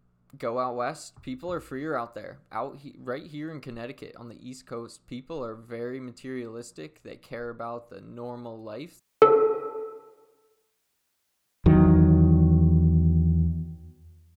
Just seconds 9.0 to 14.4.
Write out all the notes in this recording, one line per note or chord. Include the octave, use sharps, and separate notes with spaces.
A4
E2 D#3 F#3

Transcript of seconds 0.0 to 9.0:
go out west. People are freer out there. Out he- right here in Connecticut on the East Coast, people are very materialistic. They care about the normal life.